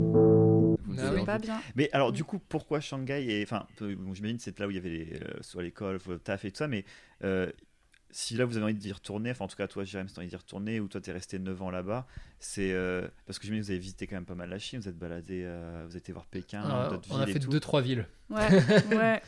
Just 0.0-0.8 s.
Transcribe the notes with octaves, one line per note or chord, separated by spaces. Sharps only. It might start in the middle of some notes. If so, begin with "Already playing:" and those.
Already playing: A2 E3
A2
A2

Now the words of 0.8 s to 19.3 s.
C'est pas bien. Mais alors, du Mm. coup, pourquoi Shanghai et Enfin, bon, j'imagine que c'est là où il y avait les, euh, soit l'école, le taf et tout ça, mais euh, si là vous avez envie d'y retourner, enfin en tout cas toi, Jérém, si tu as envie d'y retourner, ou toi tu es resté 9 ans là-bas, c'est. euh, parce que j'imagine que vous avez visité quand même pas mal la Chine, vous êtes baladé, euh, vous avez été voir Pékin, ah, d'autres on a villes fait tout. deux trois villes, Ouais, ouais.